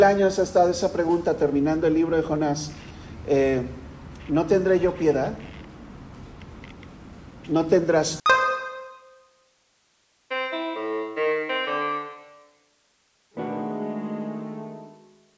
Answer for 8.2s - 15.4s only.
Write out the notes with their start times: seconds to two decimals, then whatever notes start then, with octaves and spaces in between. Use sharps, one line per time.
8.26 C5 D#6
10.31 C4
10.52 E4
10.75 A2
11.16 D#3
11.49 C4
11.67 D3
13.37 D#3 G#3 A3 B3 D4 F#4